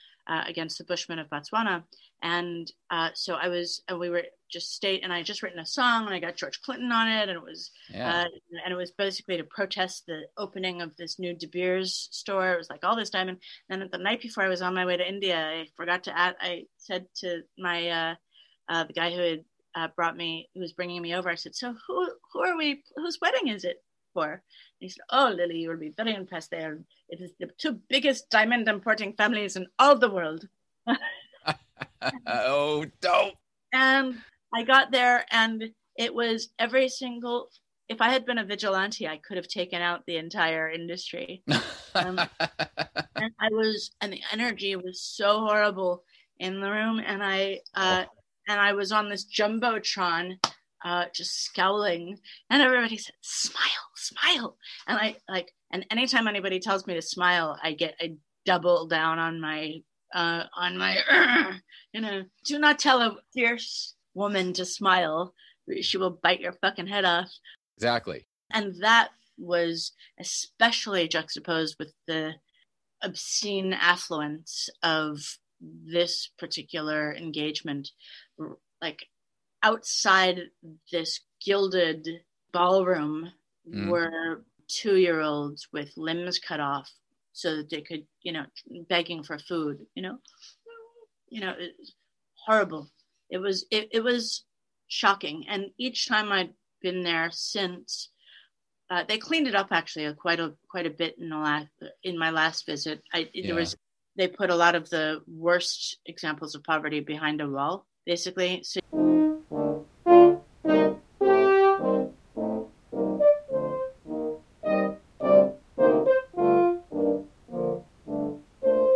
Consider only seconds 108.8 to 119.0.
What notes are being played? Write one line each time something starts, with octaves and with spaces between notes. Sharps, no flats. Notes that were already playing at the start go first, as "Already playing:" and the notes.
C3 F3 A3 D#4
D#2 D3 A3 D4
D2 D3 A3 F4
D2 C3 G3 A#3 D#4
A2 A3 C4 G4
D#2 D#3 G3 C4
A2 A3 C4 D#4
F2 C3 G3 A#3 D#4 A#4
D5
F2 D3 A3 C5
D#2 D#3 A#3 D#4
D#2 D#3 G3 C4 D#5
D2 C3 G3 C4 D5
D2 C3 D#3 A#3 D#4 C5
C5
G2 D3 A3 F4
G2 D#3 A#3 D4
D3 F3 A#3
G2 D3 A3 D4
A#2 A3 D4 C5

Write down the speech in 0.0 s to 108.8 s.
uh, against the Bushmen of Botswana. And uh, so I was, and we were just state, and I had just written a song, and I got George Clinton on it, and it was Yeah. uh, and it was basically to protest the opening of this new De Beers store. It was like all this diamond. And then the night before I was on my way to India, I forgot to add. I said to my uh, uh, the guy who had uh, brought me, who was bringing me over, I said, "So who who are we? Whose wedding is it for?" And he said, "Oh, Lili, you will be very impressed. There, it is the two biggest diamond importing families in all the world." oh, dope. And I got there, and it was every single. If I had been a vigilante, I could have taken out the entire industry. Um, and I was, and the energy was so horrible in the room, and I, uh, and I was on this jumbotron, uh, just scowling, and everybody said, "Smile, smile," and I like, and anytime anybody tells me to smile, I get, I double down on my, uh, on my, you know, do not tell a fierce woman to smile; she will bite your fucking head off exactly. and that was especially juxtaposed with the obscene affluence of this particular engagement like outside this gilded ballroom mm. were two year olds with limbs cut off so that they could, you know, begging for food, you know, you know, it's horrible. It was, it, it was shocking. And each time I'd been there since, uh, they cleaned it up actually quite a quite a bit in the last in my last visit. I yeah. there was they put a lot of the worst examples of poverty behind a wall, basically, so